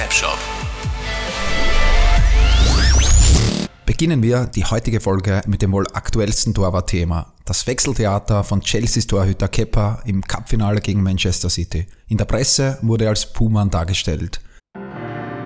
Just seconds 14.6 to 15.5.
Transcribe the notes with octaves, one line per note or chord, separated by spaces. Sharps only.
C2 F3
D#3
A#2
D3
F#3
C3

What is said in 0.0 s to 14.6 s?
Webshop. Beginnen wir die heutige Folge mit dem wohl aktuellsten Torwartthema. Das Wechseltheater von Chelseas Torhüter Kepper im Cupfinale gegen Manchester City. In der Presse wurde er als Puman dargestellt.